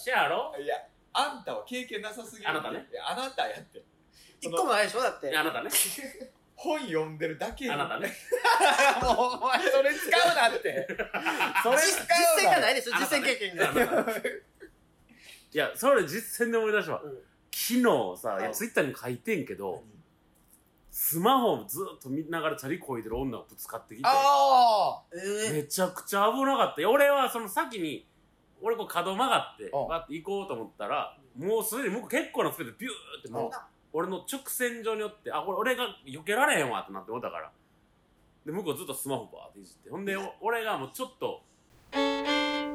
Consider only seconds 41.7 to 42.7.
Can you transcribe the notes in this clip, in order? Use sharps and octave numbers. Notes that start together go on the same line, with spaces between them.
C#4 A4
D4 C5